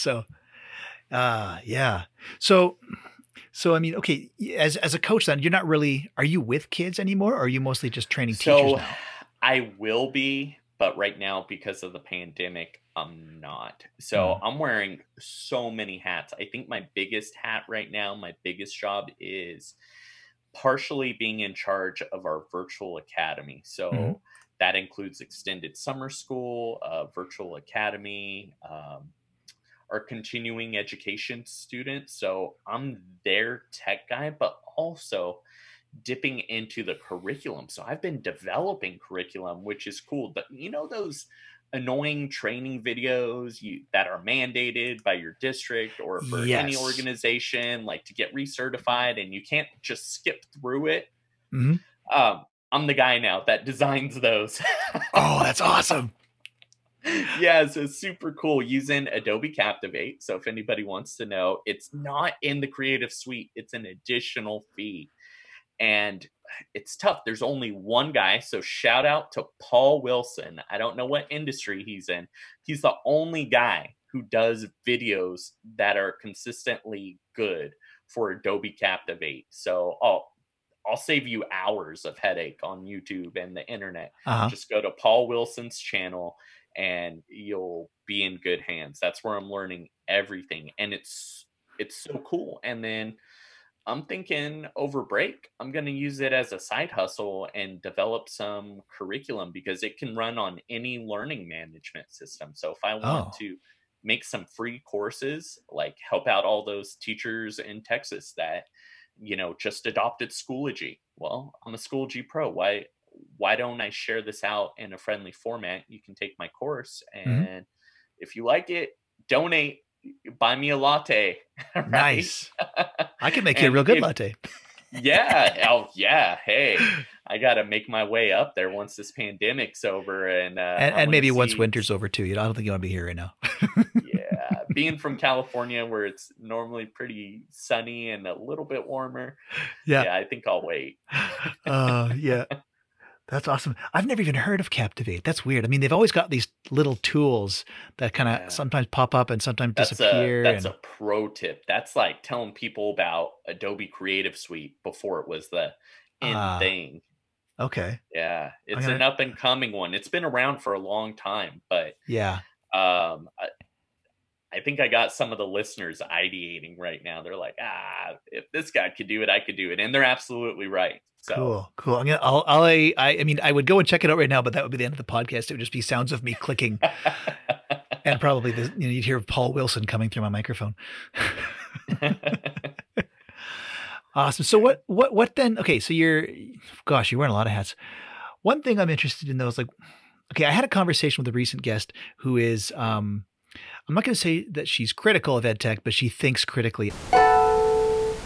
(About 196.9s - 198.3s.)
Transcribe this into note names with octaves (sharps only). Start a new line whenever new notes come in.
A4 B4 F#5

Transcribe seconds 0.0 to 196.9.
So, uh, yeah. So, so I mean, okay, as as a coach, then you're not really. Are you with kids anymore, or are you mostly just training so, teachers now? I will be, but right now because of the pandemic, I'm not. So mm. I'm wearing so many hats. I think my biggest hat right now, my biggest job is partially being in charge of our virtual academy. So mm. that includes extended summer school, uh, virtual academy, um, our continuing education students. So I'm their tech guy, but also dipping into the curriculum. So I've been developing curriculum, which is cool. But you know those annoying training videos you, that are mandated by your district or for yes. any organization, like to get recertified, and you can't just skip through it. Mm-hmm. Um, I'm the guy now that designs those. oh, that's awesome. yeah, so super cool using Adobe Captivate. So if anybody wants to know, it's not in the Creative Suite, it's an additional fee and it's tough. There's only one guy. So shout out to Paul Wilson. I don't know what industry he's in. He's the only guy who does videos that are consistently good for Adobe Captivate. So I'll I'll save you hours of headache on YouTube and the internet. Uh-huh. Just go to Paul Wilson's channel and you'll be in good hands. That's where I'm learning everything. And it's it's so cool. And then I'm thinking over break, I'm going to use it as a side hustle and develop some curriculum because it can run on any learning management system. So if I want oh. to make some free courses, like help out all those teachers in Texas that, you know, just adopted Schoology. Well, I'm a Schoology pro. Why why don't I share this out in a friendly format? You can take my course, Mm-hmm. and if you like it, donate. Buy me a latte. right? Nice. I can make you a real good if- latte. yeah. Oh, yeah. Hey, I got to make my way up there once this pandemic's over, and uh, and, and maybe wanna once winter's over too. You know, I don't think you want to be here right now. yeah, being from California, where it's normally pretty sunny and a little bit warmer. Yeah. yeah I think I'll wait. uh, yeah. That's awesome. I've never even heard of Captivate. That's weird. I mean, they've always got these little tools that kind of Yeah. sometimes pop up and sometimes That's disappear. a that's and, a pro tip. That's like telling people about Adobe Creative Suite before it was the in Ah. thing. okay. Yeah, it's gonna- an up and coming one. It's been around for a long time, but Yeah. um, I, think I got some of the listeners ideating right now. They're like, ah, if this guy could do it, I could do it, and they're absolutely right. So Cool. Cool. I'm gonna. I'll. I'll I. I mean, I would go and check it out right now, but that would be the end of the podcast. It would just be sounds of me clicking, and probably the, you know, you'd hear Paul Wilson coming through my microphone. Awesome. So what what what then? Okay, so you're gosh, you're wearing a lot of hats. One thing I'm interested in though is like okay, I had a conversation with a recent guest who is um I'm not going to say that she's critical of ed tech, but she thinks critically